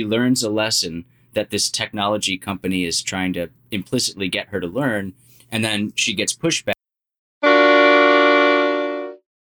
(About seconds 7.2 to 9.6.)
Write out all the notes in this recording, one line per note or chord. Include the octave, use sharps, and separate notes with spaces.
D4 F4 F#4 A#4 D5